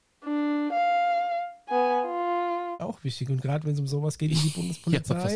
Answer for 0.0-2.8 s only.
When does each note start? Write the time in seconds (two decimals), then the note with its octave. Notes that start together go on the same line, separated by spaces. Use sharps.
0.24 D4
0.73 F5
1.69 B3 G#5
2.06 F4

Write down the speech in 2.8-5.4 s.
auch wichtig. Und gerade wenn es um sowas geht wie die Ja, Bundespolizei. was